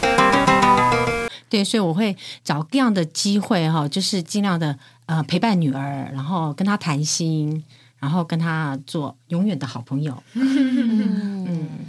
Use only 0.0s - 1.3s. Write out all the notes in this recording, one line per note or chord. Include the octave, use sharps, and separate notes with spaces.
A#3 C4
G3 C4
B2 C#4
G3 C4
B2 B3
B2
A#3
A#3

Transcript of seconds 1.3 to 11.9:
对，所以我会找各样的机会哈，就是尽量的呃陪伴女儿，然后跟她谈心，然后跟她做永远的好朋友。嗯，